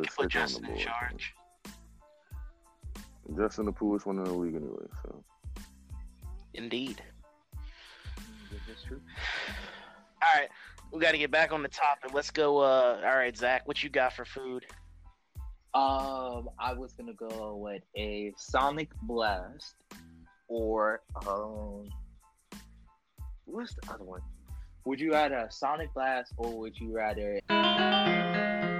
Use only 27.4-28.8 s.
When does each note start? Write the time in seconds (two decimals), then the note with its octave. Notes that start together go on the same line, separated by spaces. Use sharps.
27.50 G#3 E4
27.63 F4
27.78 G#3 F#4
27.92 G4
28.06 F3 F4
28.34 G#3
28.62 F3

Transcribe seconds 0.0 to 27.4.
can put sticker on Justin the in charge. Justin the coolest one in the league anyway. So Indeed. This true. All right, we got to get back on the topic. Let's go. Uh, all right, Zach, what you got for food? Um, I was gonna go with a Sonic Blast or um, what's the other one? Would you rather a Sonic Blast or would you rather